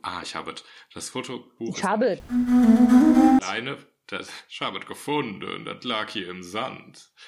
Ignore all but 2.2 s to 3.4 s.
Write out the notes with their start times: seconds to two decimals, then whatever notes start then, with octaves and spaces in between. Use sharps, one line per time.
2.30 B3
2.46 B3
2.64 A3
2.77 B3
2.89 B3
3.01 D#4
3.14 C4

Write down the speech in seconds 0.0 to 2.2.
ah, ich habe es, das Fotobuch Ich ist habe eine es.